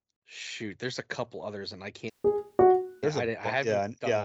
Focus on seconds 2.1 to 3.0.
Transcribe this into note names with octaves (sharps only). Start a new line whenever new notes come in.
G#4
F#4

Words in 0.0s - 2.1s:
shoot, there's a couple others, and I can't.